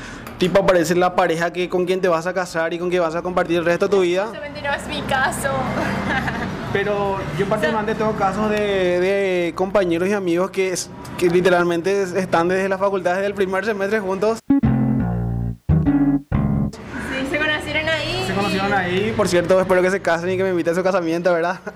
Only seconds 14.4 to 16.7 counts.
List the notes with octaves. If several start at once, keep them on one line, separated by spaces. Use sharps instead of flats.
C#4
G#1 D#2 C3 A3
A#1
E2 D#3 F#3
G1 C#4 D4
D#1 C#2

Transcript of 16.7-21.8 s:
Sí, se conocieron ahí. Se conocieron ahí. Por cierto, espero que se casen y que me inviten a su casamiento, ¿verdad?